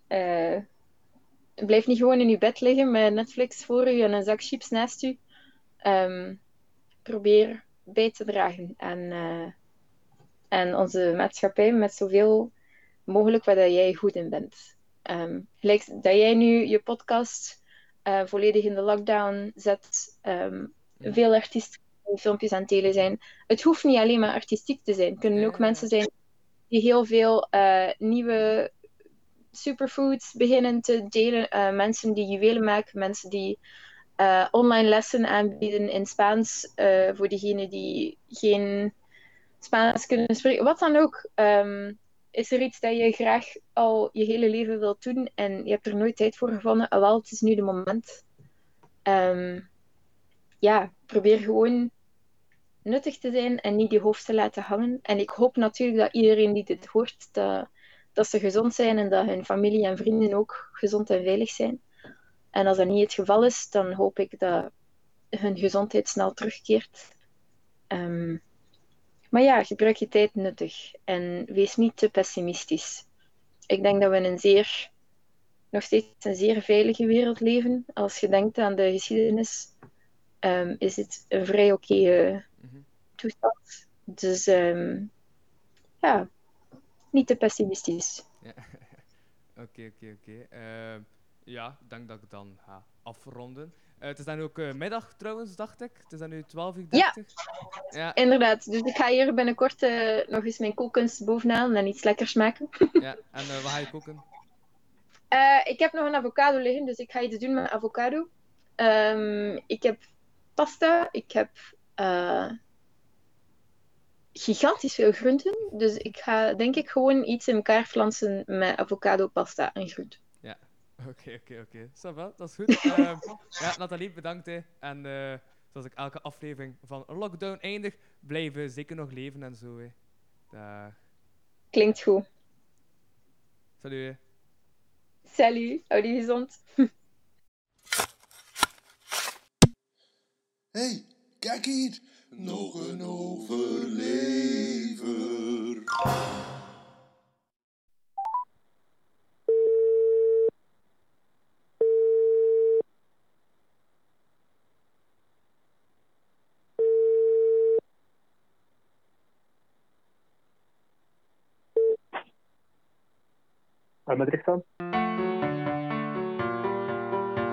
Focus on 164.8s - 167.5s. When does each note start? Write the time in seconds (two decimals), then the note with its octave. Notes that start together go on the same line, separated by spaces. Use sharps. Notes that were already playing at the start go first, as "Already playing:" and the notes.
Already playing: F3
164.93 A3 F#5
165.18 F#3
165.42 D3
165.66 D3
165.90 A3
166.15 F#3
166.39 A#2
166.64 G3
166.88 A#2
167.12 G3
167.37 A#2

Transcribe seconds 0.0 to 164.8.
eh, blijf niet gewoon in je bed liggen met Netflix voor je en een zak chips naast je. Ehm, probeer bij te dragen aan, eh, aan onze maatschappij met zoveel mogelijk waar dat jij goed in bent. Ehm, gelijk dat jij nu je podcast eh, volledig in de lockdown zet. ehm, Ja. Veel artiesten filmpjes aan het delen zijn. Het hoeft niet alleen maar artistiek te zijn. Het kunnen ook ja, mensen zijn die heel veel eh, nieuwe superfoods beginnen te delen. Eh, mensen die juwelen maken, mensen die eh, online lessen aanbieden in Spaans eh, voor diegenen die geen Spaans kunnen spreken. Wat dan ook. Ehm, is er iets dat je graag al je hele leven wilt doen en je hebt er nooit tijd voor gevonden? Ah, wel, het is nu de moment. Ehm, ja, probeer gewoon nuttig te zijn en niet je hoofd te laten hangen. En ik hoop natuurlijk dat iedereen die dit hoort, dat ze gezond zijn en dat hun familie en vrienden ook gezond en veilig zijn. En als dat niet het geval is, dan hoop ik dat hun gezondheid snel terugkeert. Ehm, maar ja, gebruik je tijd nuttig en wees niet te pessimistisch. Ik denk dat we in een zeer, nog steeds een zeer veilige wereld leven. Als je denkt aan de geschiedenis, ehm, is het een vrij oké eh, Mhm. toestand. Dus ehm, ja, niet te pessimistisch. Oké, oké, oké. Ehm, Ja, ik denk dat ik dan ga afronden. Eh, het is dan ook eh, middag trouwens, dacht ik. Het is dan nu 12 uur. Ja. 30. Ja, Inderdaad, dus ik ga hier binnenkort eh, nog eens mijn kookkunst bovenaan en iets lekkers maken. ja. En eh, wat ga je koken? Eh, ik heb nog een avocado liggen, dus ik ga iets doen met avocado. Ehm, ik heb pasta, ik heb eh, gigantisch veel groenten. Dus ik ga denk ik gewoon iets in elkaar flansen met avocado, pasta en groenten. Oké, oké, oké. Ça va, dat is goed. Ehm, ja, Nathalie, bedankt. Hè. En eh, zoals ik elke aflevering van Lockdown eindig, blijven zeker nog leven en zo. Hè. Dag. Klinkt goed. Salut. hè. Salut, hou die gezond. hey, kijk hier. Nog een overlever. Waar met Tristan?